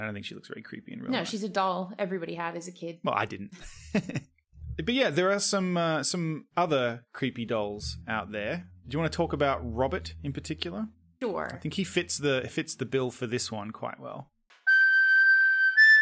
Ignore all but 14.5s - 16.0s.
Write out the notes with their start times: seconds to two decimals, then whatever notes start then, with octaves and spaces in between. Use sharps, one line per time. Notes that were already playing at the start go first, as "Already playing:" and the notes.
14.67 G6
15.76 A6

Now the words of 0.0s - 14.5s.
I don't think she looks very creepy in real No, life. No, she's a doll everybody had as a kid. Well, I didn't. but yeah, there are some uh, some other creepy dolls out there. Do you want to talk about Robert in particular? Sure. I think he fits the fits the bill for this one quite well.